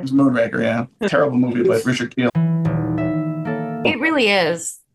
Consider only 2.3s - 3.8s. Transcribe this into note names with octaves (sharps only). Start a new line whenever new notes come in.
E3
D#1
E5
A#3 A4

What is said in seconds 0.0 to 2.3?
It's Moonraker, yeah, terrible movie, but Richard Kiel.